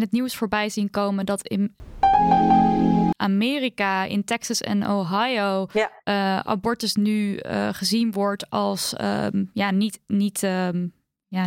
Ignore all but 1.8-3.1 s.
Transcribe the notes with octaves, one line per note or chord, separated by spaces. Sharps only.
G5
F3 A3 C4 D#4 G#4 G#5
G5
G5